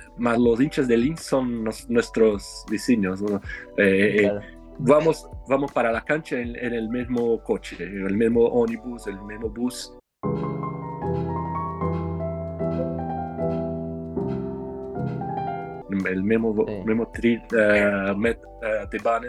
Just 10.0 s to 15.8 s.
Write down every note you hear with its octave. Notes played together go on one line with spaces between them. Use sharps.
C#2 C#3 E3 G3 C6
C6
C6
A#5
F2 C3 E3 G3 G#5
A#5
C6
A#5
C#6
F2 E3 G3 C6
E5
E2 E3 G3 E5
C5
G5
G5
F5
E2 E3 G3 E5
C2 C3 F3
C#2 C3 E3 G3 F5
G5
G#5
G5
F5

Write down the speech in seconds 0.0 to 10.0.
más los hinchas de Linz son nuestros vecinos. Eh, vamos, vamos para la cancha en, el mismo coche, el mismo ónibus, el mismo bus,